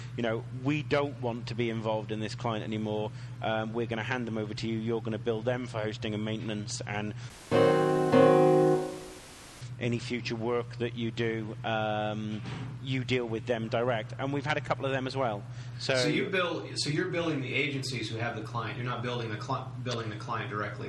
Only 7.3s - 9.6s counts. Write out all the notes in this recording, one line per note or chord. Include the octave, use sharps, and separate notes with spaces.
D#3 F#3 C4 F#4
D#3 F#3 C4 F#4